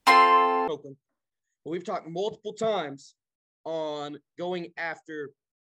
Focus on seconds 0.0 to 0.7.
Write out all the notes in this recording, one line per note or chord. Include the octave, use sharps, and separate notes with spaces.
C4 F4 A4 C6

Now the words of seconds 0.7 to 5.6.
Oakland. But we've talked multiple times on going after